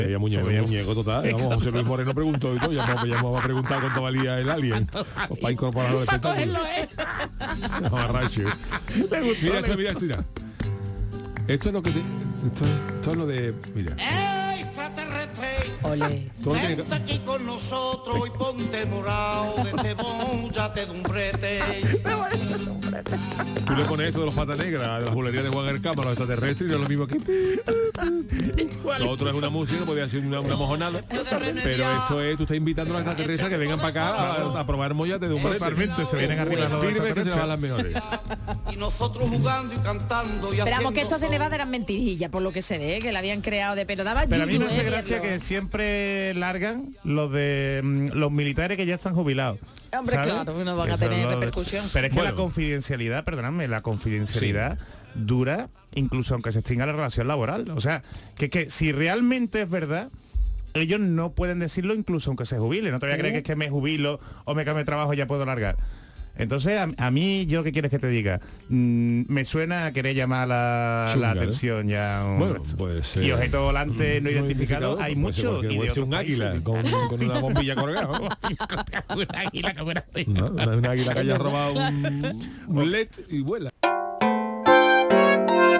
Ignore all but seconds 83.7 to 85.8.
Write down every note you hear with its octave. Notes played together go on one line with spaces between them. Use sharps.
G3 F4 F#4
A3 B3 C5
D4 F4 A4 C5 G5
G3 A#3 C#5 E5
F4 C5 A#5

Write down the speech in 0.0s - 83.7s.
veía muñeco, Se veía- muñeco total. Vamos, José Luis Moreno preguntó y todo, ya vamos, ya vamos a preguntar cuánto valía el alien. Pues para incorporarlo al espectáculo. cogerlo, ¿eh? Mira esto, mira esto, mira. Esto es lo que te, esto, es, esto es lo de. Mira. Ole. Vente aquí con nosotros y ponte morado, vete bollate de un brete. Tú le pones esto de los patas negras, de las bulerías de Juan Ercama, los extraterrestres, y es lo mismo que... Lo otro es una música, podría ser una, una mojonada, pero esto es, tú estás invitando a los extraterrestres a que vengan para acá a, a probar mollate de un brete. Totalmente, se vienen arriba los que se van las mejores. Y nosotros jugando y cantando y Esperamos que estos de. Nevada eran mentirillas, por lo que se ve, que la habían creado de pero daba Pero a mí me hace eh, gracia que siempre largan los de mm, los militares que ya están jubilados. Hombre, ¿sabes? claro, no van a tener de- repercusión. Pero es que Bueno. la confidencialidad, perdóname, la confidencialidad dura incluso aunque se extinga la relación laboral. O sea, que, que si realmente es verdad, ellos no pueden decirlo incluso aunque se jubile. No te voy a creer que es que me jubilo o me cambio de trabajo y ya puedo largar. Entonces, a, a mí, yo qué quieres que te diga, Mm, me suena a querer llamar la, la ¿no? atención ya. un Bueno, pues, y eh, objeto volante no identificado, hay puede ser mucho. cualquier- y un águila con, con una bombilla colgada. un águila como. No, una, una águila que haya robado un, un LED y vuela.